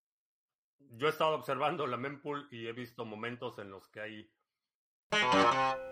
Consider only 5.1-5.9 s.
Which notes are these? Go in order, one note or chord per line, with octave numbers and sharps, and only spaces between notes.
G#3
B2
F#2
A#2
C3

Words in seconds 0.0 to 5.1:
yo he estado observando la mempool y he visto momentos en los que hay